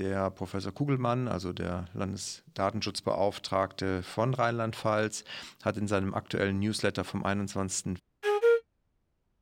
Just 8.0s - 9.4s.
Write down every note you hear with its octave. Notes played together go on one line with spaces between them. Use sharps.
G#4
A#4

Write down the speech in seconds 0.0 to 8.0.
Der Professor Kugelmann, also der Landesdatenschutzbeauftragte von Rheinland-Pfalz, hat in seinem aktuellen Newsletter vom 21.